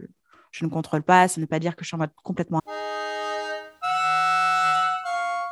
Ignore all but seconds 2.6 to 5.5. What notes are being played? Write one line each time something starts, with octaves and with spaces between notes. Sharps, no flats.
D#4 G#4
F#5 E6
F5 C#6